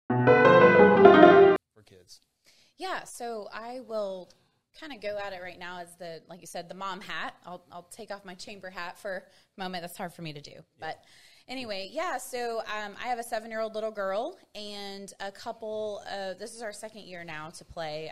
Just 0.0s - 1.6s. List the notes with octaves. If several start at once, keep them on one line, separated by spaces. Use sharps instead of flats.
B2
D3 B4
F3 C5
G2 B4
B4
G2 G#4
G2 G4
F4
F3 D#4
F4
G4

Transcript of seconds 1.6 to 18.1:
for kids. Yeah, so I will kind of go at it right now as the, like you said, the mom hat. I'll, I'll take off my chamber hat for a moment. That's hard for me to do. But anyway, yeah, so um, I have a seven year old little girl and a couple, uh, this is our second year now to play.